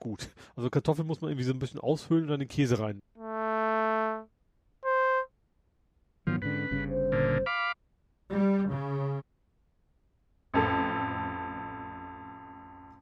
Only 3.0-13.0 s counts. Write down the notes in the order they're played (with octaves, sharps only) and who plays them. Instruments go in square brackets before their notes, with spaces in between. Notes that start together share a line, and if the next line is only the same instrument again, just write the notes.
[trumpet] A3
C5
[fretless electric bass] G#2 D#3 F#3 [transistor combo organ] F3 [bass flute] B3
[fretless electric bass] G#2 D3 [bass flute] C#4 [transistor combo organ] B4
[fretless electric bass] G1 G2 C#3
[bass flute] C5
[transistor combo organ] A#2 D3
F5 B5 D6
[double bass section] G3
C#3
[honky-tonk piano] A1 F2 A4